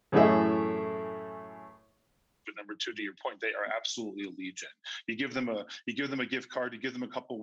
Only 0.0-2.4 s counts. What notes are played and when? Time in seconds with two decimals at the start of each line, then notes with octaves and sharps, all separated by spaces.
0.12 F#2 A2 E3 A3 G#4 E5